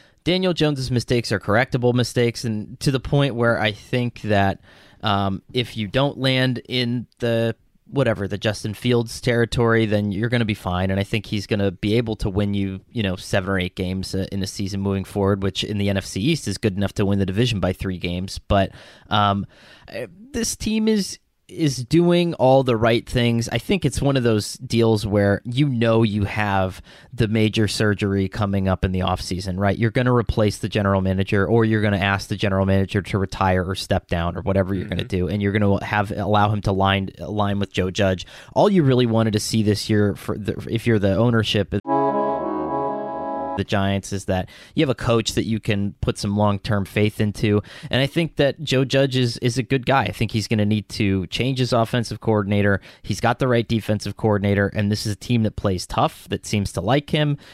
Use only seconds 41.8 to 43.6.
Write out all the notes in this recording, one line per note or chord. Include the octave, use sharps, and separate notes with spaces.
C#3 C#4 E4
G#3
C#4 E4
D#2
D#4 F#4
D#2
C#3 C#4 E4
G#3
D#2
D#2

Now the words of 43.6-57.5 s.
the Giants is that you have a coach that you can put some long-term faith into. And I think that Joe Judge is is a good guy. I think he's going to need to change his offensive coordinator. He's got the right defensive coordinator, and this is a team that plays tough, that seems to like him,